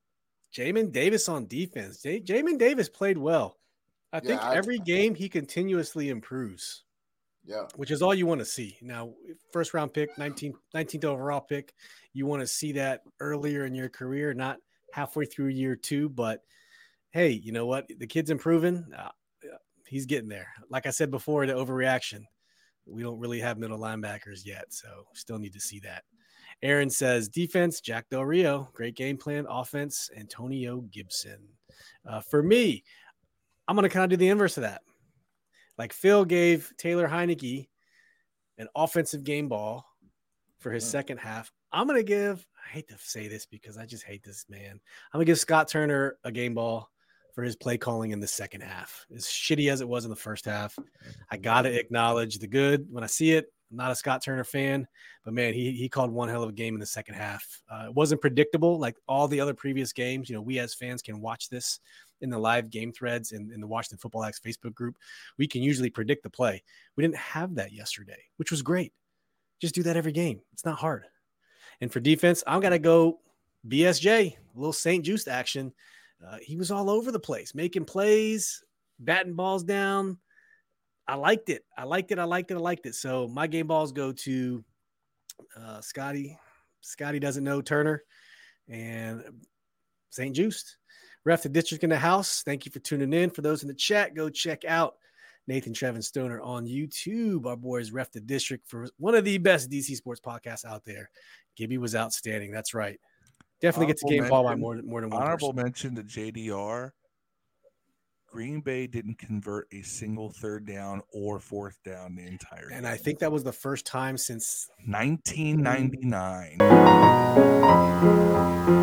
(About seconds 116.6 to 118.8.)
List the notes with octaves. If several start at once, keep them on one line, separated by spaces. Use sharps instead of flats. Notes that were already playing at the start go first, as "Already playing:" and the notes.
Already playing: G#2 B4 C#5
F3 B3 D#4 G#5
A#5
B2 A#5
G#3 C#4
A#5
F2 B5
F3 G#3
F2
F3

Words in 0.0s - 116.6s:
Jamin Davis on defense. J- Jamin Davis played well. I Yeah, think I- every game he continuously improves, Yeah. which is all you want to see. Now, first round pick, 19, 19th overall pick, you want to see that earlier in your career, not halfway through year two. But hey, you know what? The kid's improving. Uh, he's getting there. Like I said before, the overreaction. We don't really have middle linebackers yet, so still need to see that. Aaron says defense, Jack Del Rio, great game plan. Offense, Antonio Gibson. Uh, for me, I'm going to kind of do the inverse of that. Like Phil gave Taylor Heinicke an offensive game ball for his Mm. second half. I'm going to give, I hate to say this because I just hate this man. I'm going to give Scott Turner a game ball for his play calling in the second half. As shitty as it was in the first half, I got to acknowledge the good when I see it. I'm not a Scott Turner fan, but man, he he called one hell of a game in the second half. Uh, it wasn't predictable like all the other previous games. You know, we as fans can watch this in the live game threads in, in the Washington Football X Facebook group. We can usually predict the play. We didn't have that yesterday, which was great. Just do that every game. It's not hard. And for defense, I'm gonna go BSJ, a little St-Juste action. Uh, he was all over the place, making plays, batting balls down. I liked it. I liked it. I liked it. I liked it. So my game balls go to uh, Scotty. Scotty doesn't know Turner and St. Juiced. Ref the district in the house. Thank you for tuning in. For those in the chat, go check out Nathan Trevin Stoner on YouTube. Our boys Ref the District for one of the best DC sports podcasts out there. Gibby was outstanding. That's right. Definitely gets a game ball by more than more than one Honorable person. mention to JDR. Green Bay didn't convert a single third down or fourth down the entire And game. I think that was the first time since 1999.